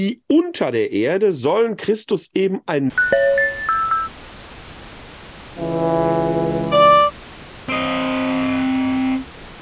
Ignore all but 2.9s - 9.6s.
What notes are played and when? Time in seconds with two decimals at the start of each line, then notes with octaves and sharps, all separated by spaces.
2.98 F#6
3.12 C#5
3.38 A6
3.69 E6
3.91 E6
5.58 C#2 E3
6.72 D5
7.69 C4 D#5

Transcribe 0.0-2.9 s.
die unter der Erde sollen Christus eben ein